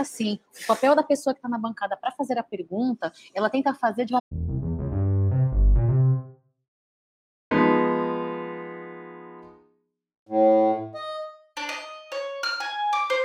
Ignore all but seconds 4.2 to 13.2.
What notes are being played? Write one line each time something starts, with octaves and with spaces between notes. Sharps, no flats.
E1
C2
E2
C#2
G2
C3
G1
A#2
C3
F3 G#3 B3 D#4
A2
D#5
D4
D#5
C#5
F6
G#5
D6
C5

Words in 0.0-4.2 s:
assim, o papel da pessoa que está na bancada para fazer a pergunta, ela tenta fazer de uma